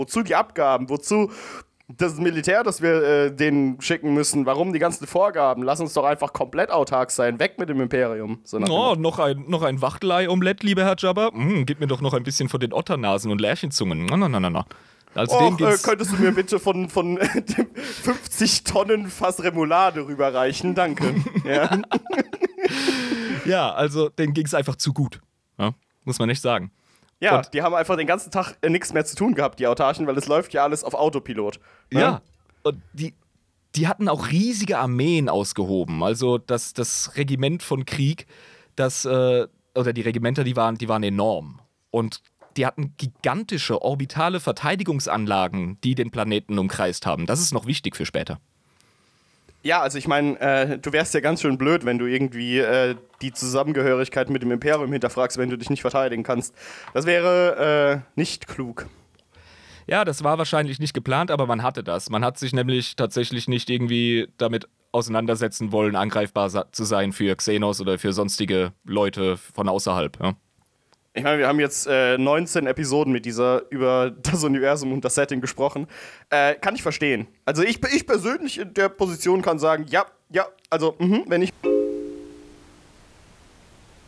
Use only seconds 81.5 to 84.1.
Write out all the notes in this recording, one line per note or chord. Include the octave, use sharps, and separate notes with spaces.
D4 F4 G#4 C5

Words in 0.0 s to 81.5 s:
Wozu die Abgaben? Wozu das Militär, das wir äh, denen schicken müssen, warum die ganzen Vorgaben? Lass uns doch einfach komplett autark sein. Weg mit dem Imperium. So Oh, noch ein, noch ein Wachtelei-Omelett, lieber Herr Jabba. Mm, gib mir doch noch ein bisschen von den Otternasen und Lärchenzungen. Na, na, na, na, na. Also Och, äh, könntest du mir bitte von, von äh, dem 50 Tonnen Fass Remoulade rüberreichen? Danke. ja. ja, also denen ging's einfach zu gut. Ja, muss man nicht sagen. Ja, Und- die haben einfach den ganzen Tag äh, nichts mehr zu tun gehabt, die Autarchen, weil es läuft ja alles auf Autopilot. ne? Ja. Und die, die hatten auch riesige Armeen ausgehoben. Also das, das Regiment von Krieg, das, äh, oder die Regimenter, die waren, die waren enorm. Und die hatten gigantische orbitale Verteidigungsanlagen, die den Planeten umkreist haben. Das ist noch wichtig für später. Ja, also ich meine, äh, du wärst ja ganz schön blöd, wenn du irgendwie äh, die Zusammengehörigkeit mit dem Imperium hinterfragst, wenn du dich nicht verteidigen kannst. Das wäre äh, nicht klug. Ja, das war wahrscheinlich nicht geplant, aber man hatte das. Man hat sich nämlich tatsächlich nicht irgendwie damit auseinandersetzen wollen, angreifbar zu sein für Xenos oder für sonstige Leute von außerhalb. Ja. Ich meine, wir haben jetzt äh, 19 Episoden mit dieser über das Universum und das Setting gesprochen. Äh, kann ich verstehen. Also ich, ich persönlich in der Position kann sagen, ja, ja, also mhm, wenn ich